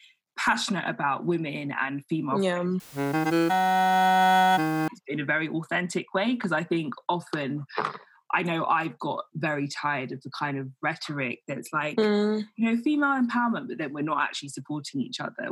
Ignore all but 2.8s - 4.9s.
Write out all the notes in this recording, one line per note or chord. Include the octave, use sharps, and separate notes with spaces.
C#3
D#3
D#3
E3
F#3
D#3